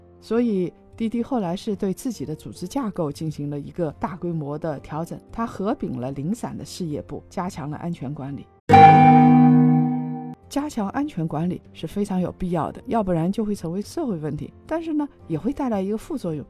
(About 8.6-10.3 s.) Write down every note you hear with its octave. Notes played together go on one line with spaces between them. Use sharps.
D#3 B3 G5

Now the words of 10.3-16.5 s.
加强安全管理是非常有必要的，要不然就会成为社会问题。但是呢，也会带来一个副作用。